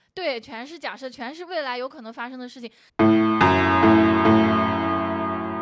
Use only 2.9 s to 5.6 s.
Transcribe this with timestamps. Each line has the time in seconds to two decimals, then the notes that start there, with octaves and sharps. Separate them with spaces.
2.99 A2
3.41 F#2
3.83 A2
4.25 A2